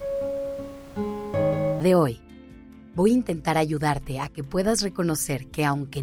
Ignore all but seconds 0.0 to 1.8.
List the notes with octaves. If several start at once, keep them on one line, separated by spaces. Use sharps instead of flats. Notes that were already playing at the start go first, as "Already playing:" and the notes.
Already playing: C#5
C#4
C#4
G#3
D#3 C#5
C#5